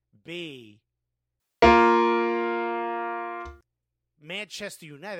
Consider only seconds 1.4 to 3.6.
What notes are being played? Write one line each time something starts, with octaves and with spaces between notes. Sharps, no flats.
A#3 F4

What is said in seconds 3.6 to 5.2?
Manchester United.